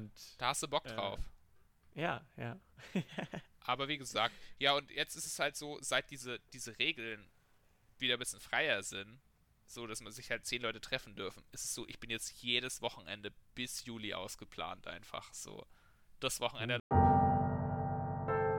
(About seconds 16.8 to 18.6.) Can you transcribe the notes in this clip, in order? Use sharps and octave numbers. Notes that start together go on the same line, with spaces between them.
G1 F2 C3 G3 G4 A#4
A4 C5